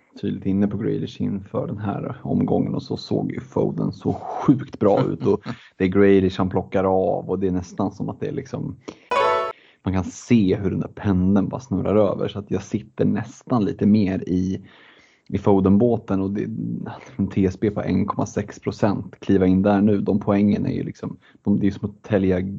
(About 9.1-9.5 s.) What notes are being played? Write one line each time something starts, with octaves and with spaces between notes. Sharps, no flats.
A4 B4 C#5 E5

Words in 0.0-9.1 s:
tydligt inne på Grealish inför den här omgången och så såg ju Foden så sjukt bra ut och det är Grealish han plockar av och det är nästan som att det är liksom